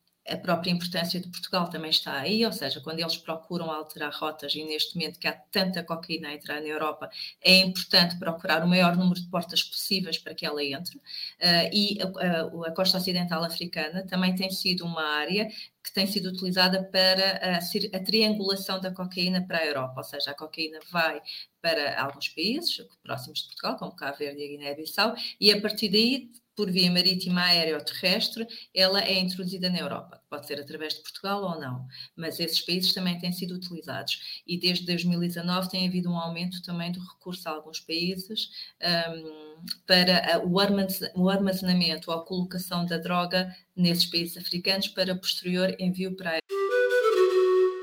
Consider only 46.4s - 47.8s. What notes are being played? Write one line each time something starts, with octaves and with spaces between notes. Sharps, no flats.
G4
B4
B4
A4
G4
F#4
F#4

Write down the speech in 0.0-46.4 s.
a própria importância de Portugal também está aí, ou seja, quando eles procuram alterar rotas e neste momento que há tanta cocaína a entrar na Europa, é importante procurar o maior número de portas possíveis para que ela entre. Uh, e a, a, a, costa ocidental africana também tem sido uma área que tem sido utilizada para a, a triangulação da cocaína para a Europa, ou seja, a cocaína vai para alguns países próximos de Portugal, como Cabo Verde e Guiné-Bissau, e a partir daí por via marítima, aérea ou terrestre, ela é introduzida na Europa. Pode ser através de Portugal ou não, mas esses países também têm sido utilizados. E desde 2019 tem havido um aumento também do recurso a alguns países um, para o armazenamento ou a colocação da droga nesses países africanos para posterior envio para a